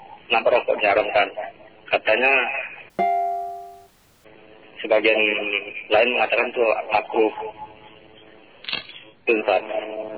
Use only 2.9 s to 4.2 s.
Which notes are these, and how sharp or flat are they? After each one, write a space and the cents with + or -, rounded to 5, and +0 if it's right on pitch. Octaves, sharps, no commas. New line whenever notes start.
G4 +0 F5 +0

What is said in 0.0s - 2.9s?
rokok diharamkan. Katanya